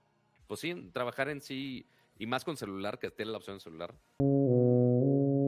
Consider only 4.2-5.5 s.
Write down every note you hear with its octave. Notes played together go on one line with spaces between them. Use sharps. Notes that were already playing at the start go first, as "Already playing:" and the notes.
Already playing: C#3
B2
C#3